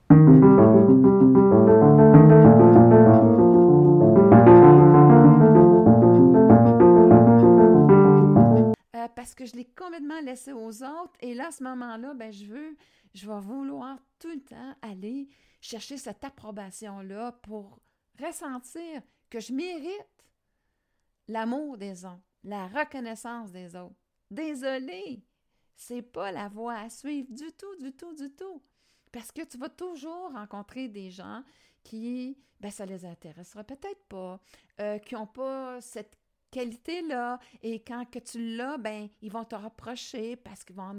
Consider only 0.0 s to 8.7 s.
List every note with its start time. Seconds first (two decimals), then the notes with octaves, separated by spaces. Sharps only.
0.10 D#3
0.27 C3
0.42 G3
0.58 A2
0.73 G3
0.88 C3
1.04 G3
1.20 C3
1.35 G3
1.51 A2
1.67 A3
1.81 D3
1.98 A3
2.14 D#3
2.29 A3
2.44 A#2
2.59 F3
2.75 A#2
2.91 A3
3.06 A2
3.22 A#3
3.38 F3
3.54 F3
3.68 D3
3.84 F3
4.00 A2
4.16 G3
4.32 A#2
4.46 F3
4.62 D3
4.78 F3
4.94 D3
5.09 A#3
5.24 D#3
5.40 A3
5.55 F3
5.71 A3
5.86 A#2
6.02 F3
6.18 C3
6.34 A3
6.49 A#2
6.65 A#3
6.80 F3
6.95 A3
7.11 A#2
7.27 A#3
7.43 F3
7.58 A3
7.74 D3
7.89 G3
8.04 D3
8.20 G3
8.36 A#2
8.51 A3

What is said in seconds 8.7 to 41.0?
euh, parce que je l'ai complètement laissé aux autres. Et là, à ce moment-là, ben, je veux, je vais vouloir tout le temps aller chercher cette approbation-là pour ressentir que je mérite l'amour des autres, la reconnaissance des autres. Désolé, c'est pas la voie à suivre du tout, du tout, du tout. Parce que tu vas toujours rencontrer des gens qui, ben, ça les intéressera peut-être pas, euh, qui n'ont pas cette qualité-là, et quand que tu l'as, ben, ils vont te reprocher parce qu'ils vont en